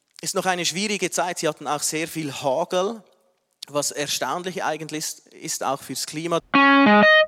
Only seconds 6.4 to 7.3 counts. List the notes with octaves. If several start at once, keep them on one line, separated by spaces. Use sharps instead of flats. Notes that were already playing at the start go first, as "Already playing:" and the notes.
C#4
G#3
D#5